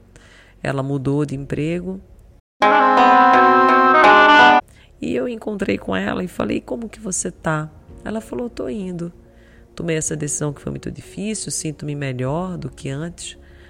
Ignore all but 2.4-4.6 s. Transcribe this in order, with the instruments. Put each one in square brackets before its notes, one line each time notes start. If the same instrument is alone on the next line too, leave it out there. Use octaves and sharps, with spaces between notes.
[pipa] G#3 [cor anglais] C4
[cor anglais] D4
C4
[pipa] B3
B2
B2
[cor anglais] D#4
[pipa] G#3 [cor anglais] D4
[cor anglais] D4
[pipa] B3